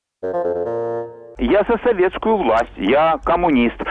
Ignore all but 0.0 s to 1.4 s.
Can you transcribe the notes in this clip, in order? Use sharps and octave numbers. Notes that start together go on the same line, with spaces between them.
F#2
F3
F2
F2
A#2